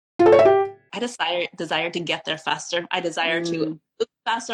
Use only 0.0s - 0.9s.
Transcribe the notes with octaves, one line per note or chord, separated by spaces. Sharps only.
F4
A4
C#5
E5
G4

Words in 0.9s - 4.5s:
I desire desire to get there faster. I desire mm. to move faster.